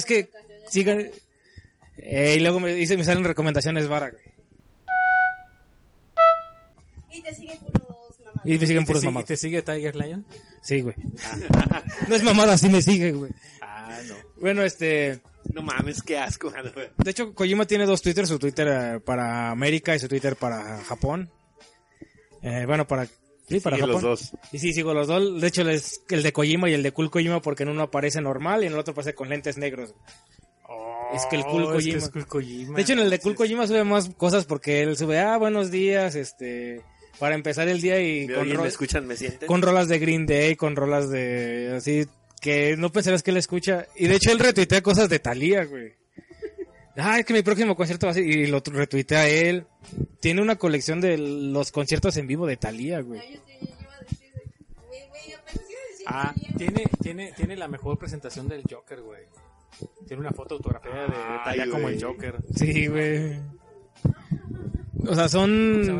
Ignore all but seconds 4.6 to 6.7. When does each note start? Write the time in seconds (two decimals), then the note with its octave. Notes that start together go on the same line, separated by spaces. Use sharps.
4.89 F#5
6.18 E5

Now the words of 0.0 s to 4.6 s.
Es que, siga, eh, y luego me, dice, me salen recomendaciones vara, güey.